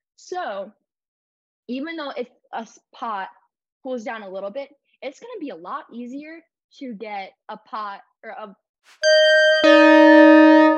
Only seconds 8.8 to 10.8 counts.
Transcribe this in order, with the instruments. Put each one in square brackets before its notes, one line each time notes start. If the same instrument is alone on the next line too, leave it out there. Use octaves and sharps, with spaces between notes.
[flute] D#5 [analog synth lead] G6
[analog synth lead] D#4 [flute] D5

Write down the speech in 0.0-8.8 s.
So even though if a pot cools down a little bit, it's going to be a lot easier to get a pot or a,